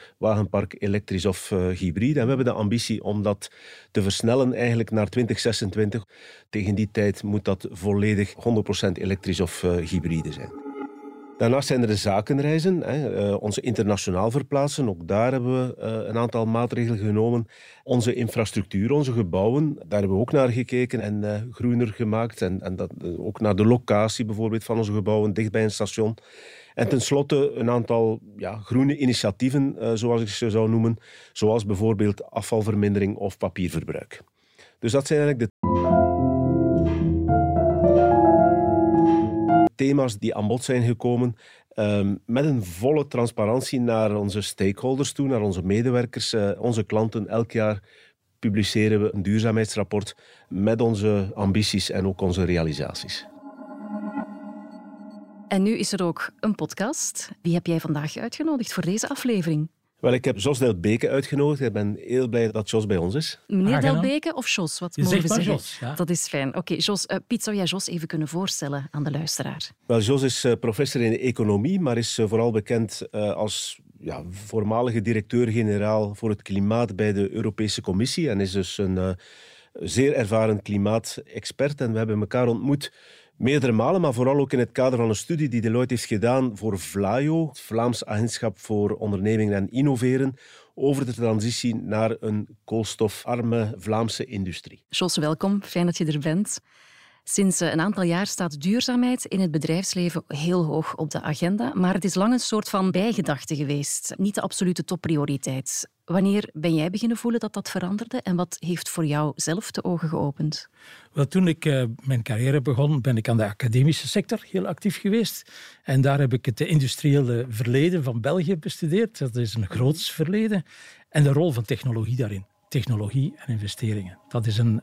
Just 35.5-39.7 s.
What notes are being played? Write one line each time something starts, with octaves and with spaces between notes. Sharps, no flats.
F2 B5
E5
F2 F5
C3
E3
E2
E2
D3 F5
F3 E5
E5
F3 D5
F5
A2 G#5
E5
F3 F5
A2
E3 G#5
A2
E3 F5